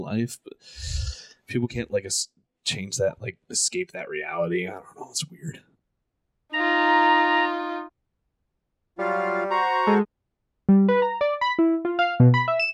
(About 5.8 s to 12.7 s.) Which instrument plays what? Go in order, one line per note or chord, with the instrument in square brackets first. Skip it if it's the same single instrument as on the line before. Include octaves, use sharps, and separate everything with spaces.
[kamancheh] D#4 F4 [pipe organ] A#5
[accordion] F#3 F4 F5 [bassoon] G3
[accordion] F#4 C5 C#6 [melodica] A#5
[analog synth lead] G#3 [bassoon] A4
[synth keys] G3
B4
A#5
D5
B5
E4
F4
F5
B2
B5
E5
E7